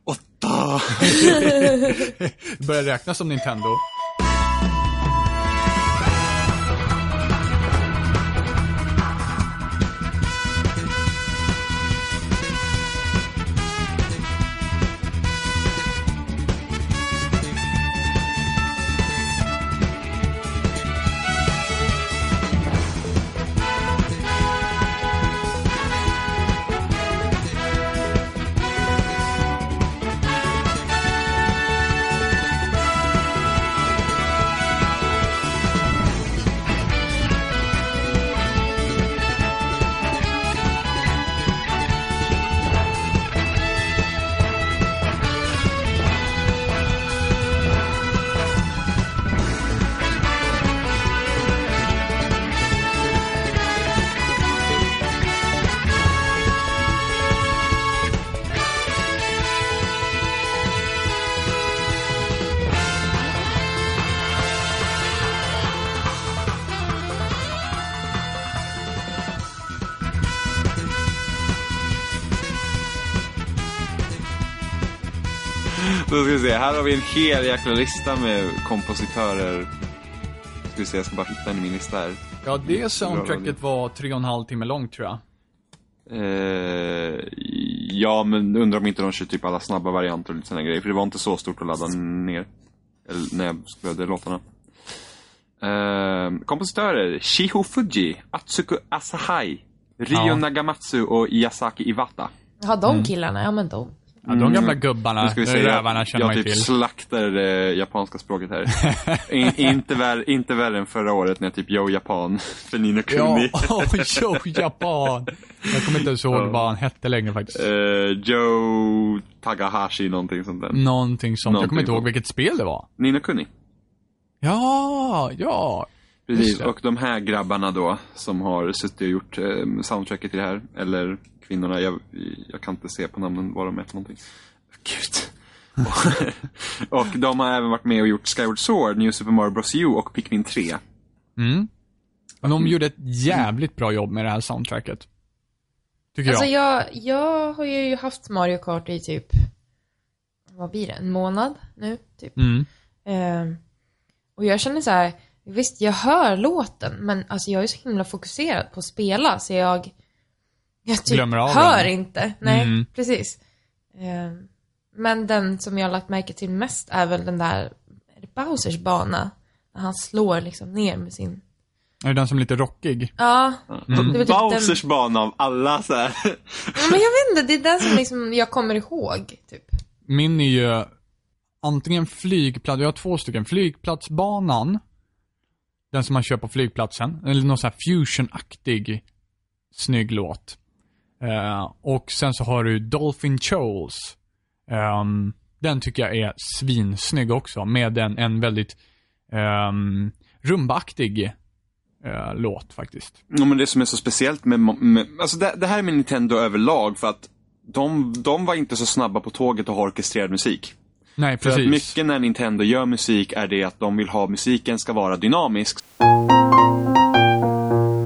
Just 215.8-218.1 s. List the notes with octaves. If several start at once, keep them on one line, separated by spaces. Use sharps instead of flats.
A#2 G#5
C4 A#5
C6
A#2 A#5
C4
A#5
A#2 G5
A#3
A#2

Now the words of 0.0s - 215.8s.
Zelda! Det börjar räknas som Nintendo. Se, här har vi en hel jäkla lista med kompositörer. Ska vi se, jag ska bara hitta en i min lista här. Ja, det soundtracket var tre och en halv timme långt tror jag. Eh, ja, men undrar om inte de kör typ alla snabba varianter och lite sådana grejer. För det var inte så stort att ladda ner. Eller när jag behövde låtarna. Eh, kompositörer. Shiho Fuji, Atsuku Asahai, Ryo Ja. Nagamatsu och Yasaki Iwata. Ja, de killarna, ja men de. Ja, de gamla gubbarna, Mm. Nu ska vi rävarna jag, känner man jag ju typ till. slaktar det japanska språket här. In, inte, vär, inte värre än förra året när jag typ Yo Japan för Nino Ja, Kuni. oh, jo, Japan. Jag kommer inte ens ihåg Ja. vad han hette längre faktiskt. Eh, Joe Tagahashi, någonting sånt där. Någonting sånt. Jag kommer inte Någonting ihåg vilket spel det var. Nino Kuni. Ja, ja. Precis, och de här grabbarna då som har suttit och gjort eh, soundtracket till det här, eller kvinnorna, jag, jag kan inte se på namnen vad de är för någonting. Gud. och, de har även varit med och gjort Skyward Sword, New Super Mario Bros U och Pikmin 3. Mm. De gjorde ett jävligt bra jobb med det här soundtracket. Tycker Alltså jag. jag, jag har ju haft Mario Kart i typ, vad blir det, en månad nu, typ. Mm. Ehm, och jag känner så här, visst jag hör låten, men alltså jag är så himla fokuserad på att spela, så jag, jag typ Glömmer av hör den. inte. Nej, Mm. precis. Ehm, men den som jag har lagt märke till mest är väl den där, Bowsers bana? När han slår liksom ner med sin, Är det den som är lite rockig? ja, var typ Bowsers bana av alla så här. men jag vet inte, det är den som liksom jag kommer ihåg, typ. Min är ju antingen flygplats, jag har två stycken. Flygplatsbanan, den som man kör på flygplatsen, eller någon sån här fusion-aktig snygg låt. Uh, och sen så har du Dolphin Choles. Um, den tycker jag är svinsnygg också, med en, en väldigt ehm, um, rumbaktig uh, eh, låt faktiskt. Ja, men det som är så speciellt med, med alltså det, det här är med Nintendo överlag för att de, de var inte så snabba på tåget att ha orkestrerad musik. Nej, För att precis. mycket när Nintendo gör musik är det att de vill ha musiken ska vara dynamisk